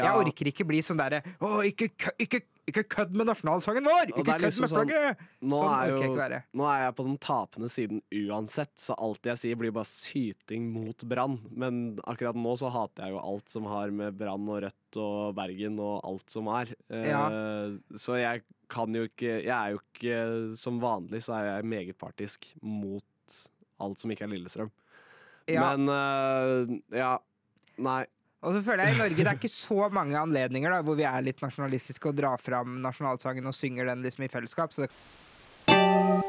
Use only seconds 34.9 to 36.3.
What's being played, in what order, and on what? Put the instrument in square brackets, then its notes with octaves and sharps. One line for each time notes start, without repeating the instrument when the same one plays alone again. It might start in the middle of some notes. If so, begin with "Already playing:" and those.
[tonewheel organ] F#3 D#5 [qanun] G4 D5 A5